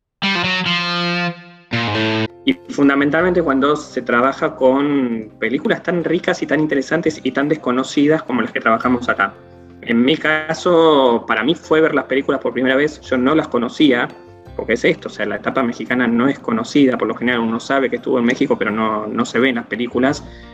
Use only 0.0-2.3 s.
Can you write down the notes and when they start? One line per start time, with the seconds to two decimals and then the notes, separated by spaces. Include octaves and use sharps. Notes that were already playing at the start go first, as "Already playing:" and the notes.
0.24 G3
0.36 F3
0.44 F#3
0.66 F3
1.73 A#2
1.88 G#2
1.95 A2